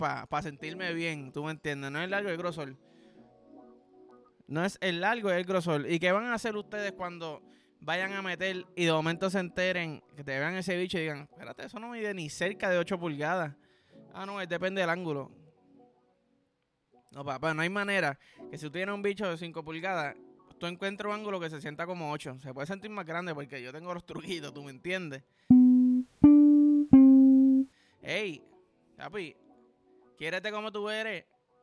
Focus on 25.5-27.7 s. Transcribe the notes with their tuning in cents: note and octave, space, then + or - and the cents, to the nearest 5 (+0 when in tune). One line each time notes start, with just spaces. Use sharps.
B3 +30
D4 +0
C4 +30